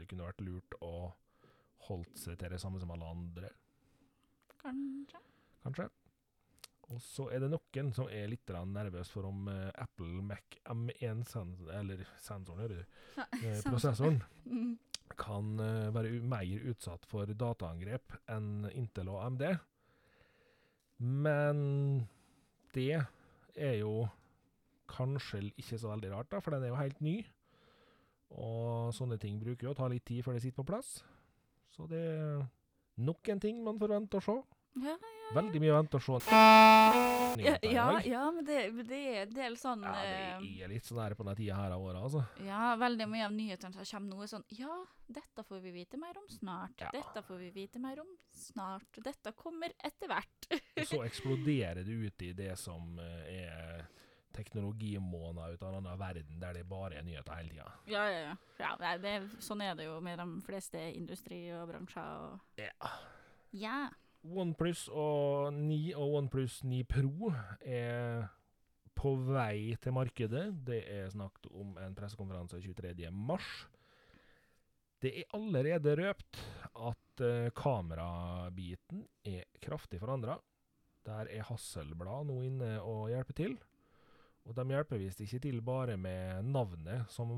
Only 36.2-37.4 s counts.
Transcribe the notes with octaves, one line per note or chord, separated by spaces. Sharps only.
A3
B3